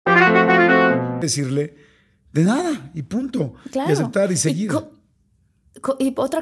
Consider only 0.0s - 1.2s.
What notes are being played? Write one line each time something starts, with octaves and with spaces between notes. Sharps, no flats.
F3 G4
F4
F#4
A3 C4
F#4
F3 F#4
F4
A3 C4 F#4
B2